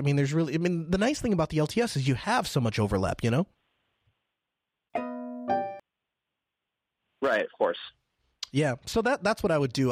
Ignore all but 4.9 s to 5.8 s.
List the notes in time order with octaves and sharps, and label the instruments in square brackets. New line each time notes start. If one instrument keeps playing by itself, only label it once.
[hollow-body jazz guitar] B3 D#5 F5
[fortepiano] D5 G5